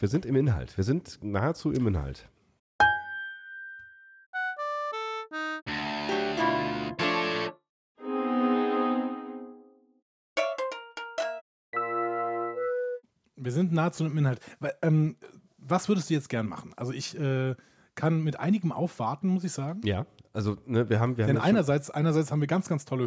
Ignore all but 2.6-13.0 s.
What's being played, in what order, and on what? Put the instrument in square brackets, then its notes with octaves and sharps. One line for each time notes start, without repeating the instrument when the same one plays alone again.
[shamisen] G#5 [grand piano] G6
[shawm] F#5
D5
A4
D#4
[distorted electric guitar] D2
[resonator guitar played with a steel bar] F#3 G4
B2 E4 F4
[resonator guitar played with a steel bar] F3 A3 D4 [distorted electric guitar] A4 C#5
[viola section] B3 C4 D#4 G#4
[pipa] C#5 D5 E5 F5
C5
A#4
A#4
A#3 F#4 E5
[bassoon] A#2 [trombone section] F4 [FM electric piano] E6 B6
[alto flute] B4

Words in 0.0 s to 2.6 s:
Wir sind im Inhalt. Wir sind nahezu im Inhalt.